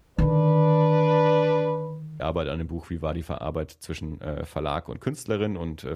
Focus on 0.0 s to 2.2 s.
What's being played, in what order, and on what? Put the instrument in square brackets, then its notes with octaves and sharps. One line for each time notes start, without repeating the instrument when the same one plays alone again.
[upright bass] D3 D#3 [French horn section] D4 B4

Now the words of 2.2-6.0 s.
Arbeit an dem Buch, wie war die Verarbeit zwischen äh, Verlag und Künstlerin und äh,